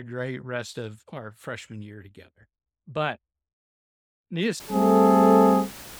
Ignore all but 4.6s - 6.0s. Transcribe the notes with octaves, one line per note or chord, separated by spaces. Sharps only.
G3 A3 C4 G#4 A4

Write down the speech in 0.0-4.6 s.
great rest of our freshman year together. But needless